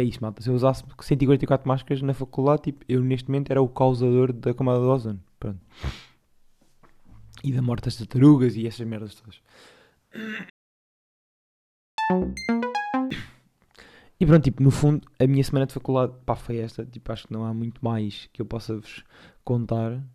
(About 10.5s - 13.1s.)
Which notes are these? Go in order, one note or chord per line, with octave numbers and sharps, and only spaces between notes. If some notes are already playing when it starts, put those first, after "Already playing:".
A5
F#3
C2
C7
A#3
B4
G#5
C4